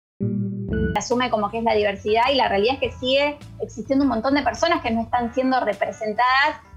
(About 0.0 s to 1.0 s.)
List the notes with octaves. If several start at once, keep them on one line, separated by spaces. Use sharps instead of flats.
A#2 G3
C#2 F#2 E3 A3 F#6